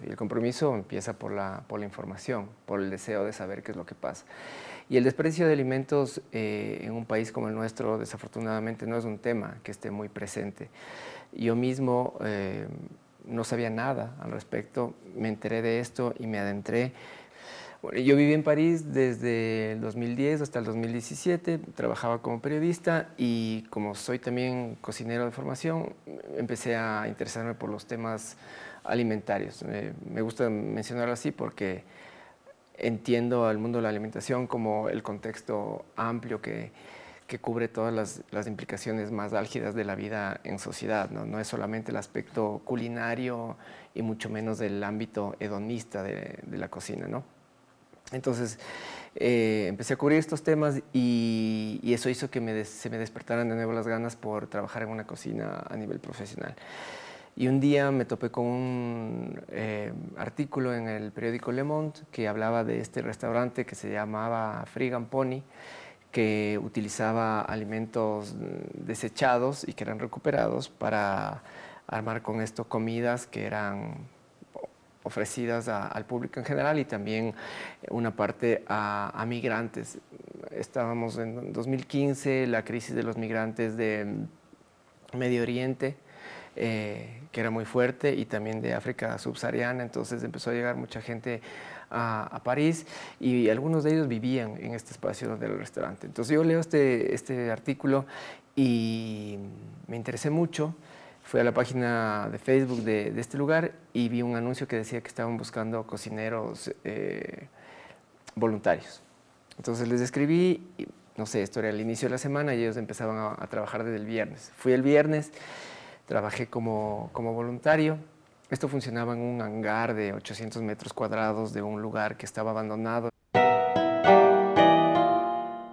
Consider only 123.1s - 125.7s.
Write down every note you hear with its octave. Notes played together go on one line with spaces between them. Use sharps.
B3 A#4 E5
E4
G3 A#3 E5 F#5
E3 D5 D#5
F4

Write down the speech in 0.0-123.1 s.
Y el compromiso empieza por la, por la información, por el deseo de saber qué es lo que pasa. Y el desprecio de alimentos eh, en un país como el nuestro, desafortunadamente, no es un tema que esté muy presente. Yo mismo... Eh, no sabía nada al respecto, me enteré de esto y me adentré. Yo viví en París desde el 2010 hasta el 2017, trabajaba como periodista y como soy también cocinero de formación, empecé a interesarme por los temas alimentarios. me gusta mencionarlo así porque entiendo al mundo de la alimentación como el contexto amplio que, que cubre todas las, implicaciones más álgidas de la vida en sociedad. ¿no? no es solamente el aspecto culinario y mucho menos del ámbito hedonista de, la cocina. ¿no? Entonces, eh, empecé a cubrir estos temas y, eso hizo que se me despertaran de nuevo las ganas por trabajar en una cocina a nivel profesional. Y un día me topé con un eh, artículo en el periódico Le Monde que hablaba de este restaurante que se llamaba Frigan Pony que utilizaba alimentos desechados y que eran recuperados para armar con esto comidas que eran ofrecidas al público en general y también una parte a, migrantes. Estábamos en 2015, la crisis de los migrantes de Medio Oriente, eh, que era muy fuerte, y también de África subsahariana, entonces empezó a llegar mucha gente a, París y algunos de ellos vivían en este espacio del restaurante. Entonces yo leo este, este artículo y me interesé mucho. Fui a la página de Facebook de, este lugar y vi un anuncio que decía que estaban buscando cocineros eh, voluntarios. Entonces les escribí, no sé, esto era el inicio de la semana y ellos empezaban a, a trabajar desde el viernes. Fui el viernes, trabajé como, como voluntario esto funcionaba en un hangar de 800 metros cuadrados de un lugar que estaba abandonado,